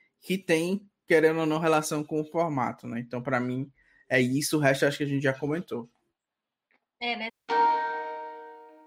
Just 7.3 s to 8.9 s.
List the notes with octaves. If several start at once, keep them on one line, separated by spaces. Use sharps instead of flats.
D#4 F#4 A#4 F#5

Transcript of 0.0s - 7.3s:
que tem querendo ou não, relação com o formato, né? Então, para mim, é isso. O resto acho que a gente já comentou. É, né?